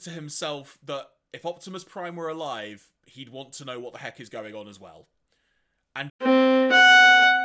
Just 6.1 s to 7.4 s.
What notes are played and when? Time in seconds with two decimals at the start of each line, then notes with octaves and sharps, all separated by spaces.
6.22 C4
6.72 F#5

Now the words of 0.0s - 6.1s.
to himself that if Optimus Prime were alive, he'd want to know what the heck is going on as well. And